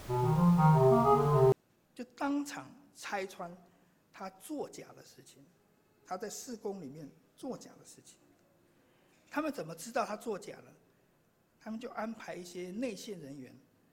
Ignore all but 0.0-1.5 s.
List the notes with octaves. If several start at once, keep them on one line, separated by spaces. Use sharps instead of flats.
B2
D#3
F3
D#3
C3
A#3
G#4
D3
C3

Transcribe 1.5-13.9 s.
就当场拆穿他作假的事情，他在事工里面作假的事情。他们怎么知道他作假了？他们就安排一些内线人员，